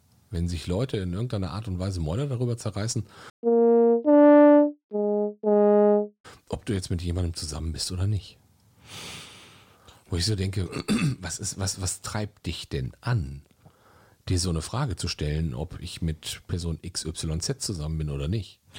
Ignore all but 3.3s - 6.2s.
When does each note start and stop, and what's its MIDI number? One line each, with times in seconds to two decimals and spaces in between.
3.45 3.95 58
4.07 4.65 62
4.93 5.27 56
5.45 6.01 56